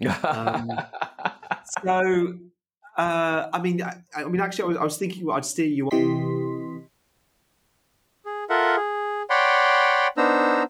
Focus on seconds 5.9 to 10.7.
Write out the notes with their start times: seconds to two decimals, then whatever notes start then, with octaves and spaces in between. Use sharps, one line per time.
5.91 C3 E3 G4 D#5 C6 B6
8.26 G#4
8.50 F4 A4 A#4 E5 F#5
8.76 G#4
9.30 C#5 D5 F#5 G5 B5 C6
10.17 B3 D4 D#4 C5 A#5 E6